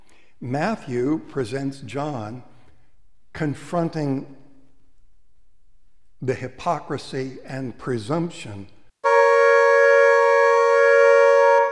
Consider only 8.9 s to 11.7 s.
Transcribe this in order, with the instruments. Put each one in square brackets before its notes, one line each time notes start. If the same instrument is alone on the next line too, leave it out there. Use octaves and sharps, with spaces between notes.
[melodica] A#4 C#5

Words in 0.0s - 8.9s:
Matthew presents John confronting the hypocrisy and presumption